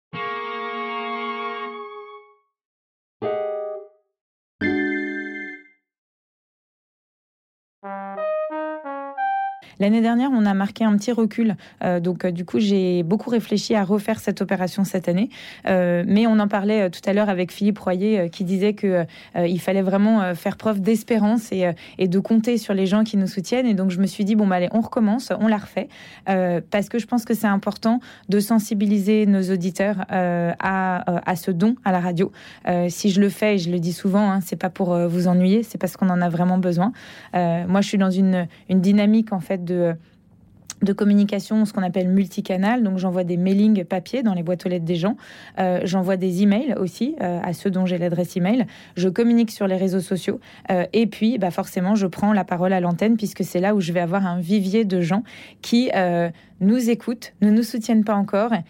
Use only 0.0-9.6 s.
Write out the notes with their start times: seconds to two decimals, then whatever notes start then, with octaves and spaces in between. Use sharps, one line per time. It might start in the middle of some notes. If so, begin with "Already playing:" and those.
0.14 A#3 G#4 C#6
3.22 G4 G#4 D#5 F5 F#5
4.61 G#3 D4 F#4 G6 A6 C7
7.84 G3
8.17 D#5
8.50 D#4
8.85 C#4
9.17 G5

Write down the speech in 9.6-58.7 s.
L'année dernière, on a marqué un petit recul. donc, du coup, j'ai beaucoup réfléchi à refaire cette opération cette année. mais on en parlait tout à l'heure avec Philippe Royer, qui disait que il fallait vraiment faire preuve d'espérance et, et, de compter sur les gens qui nous soutiennent. Et donc, je me suis dit bon, bah, allez, on recommence, on la refait, parce que je pense que c'est important de sensibiliser nos auditeurs à, à, ce don à la radio. si je le fais, et je le dis souvent, hein, c'est pas pour euh, vous ennuyer, c'est parce qu'on en a vraiment besoin. Euh, moi, je suis dans une, une dynamique en fait de de communication, ce qu'on appelle multicanal. Donc j'envoie des mailings papier dans les boîtes aux lettres des gens. Euh, j'envoie des emails aussi à ceux dont j'ai l'adresse email. Je communique sur les réseaux sociaux. et puis, bah forcément, je prends la parole à l'antenne puisque c'est là où je vais avoir un vivier de gens qui nous écoutent, ne nous soutiennent pas encore